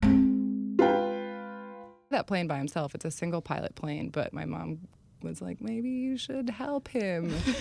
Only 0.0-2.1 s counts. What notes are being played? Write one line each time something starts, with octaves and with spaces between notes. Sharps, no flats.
G#3 C4
F4 B4 G5